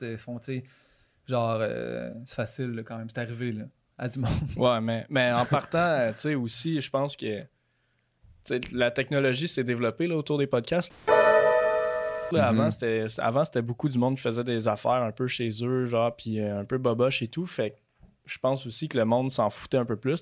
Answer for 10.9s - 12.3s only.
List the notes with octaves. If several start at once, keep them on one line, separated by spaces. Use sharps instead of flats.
A4 B4 D5 D#5